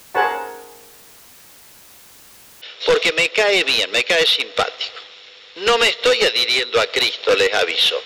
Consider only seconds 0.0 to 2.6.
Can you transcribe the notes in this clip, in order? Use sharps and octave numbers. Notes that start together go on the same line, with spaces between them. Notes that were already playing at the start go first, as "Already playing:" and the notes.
G#4 A#4 C5 C#5 F#5 A5